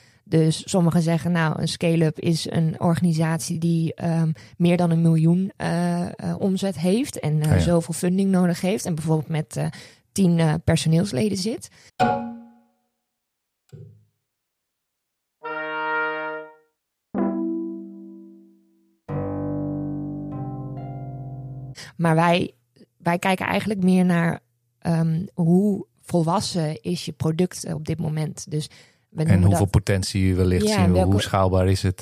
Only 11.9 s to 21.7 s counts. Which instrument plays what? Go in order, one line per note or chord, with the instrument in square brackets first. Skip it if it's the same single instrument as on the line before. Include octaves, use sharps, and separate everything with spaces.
[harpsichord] A#3 C#4 F#5
[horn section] D#3 A#4
[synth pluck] G3 B3 E4
[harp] G1
C3
F5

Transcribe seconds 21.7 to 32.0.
Maar wij, wij kijken eigenlijk meer naar um, hoe volwassen is je product op dit moment. Dus en hoeveel dat, potentie wellicht Ja, zien, welke- hoe schaalbaar is het?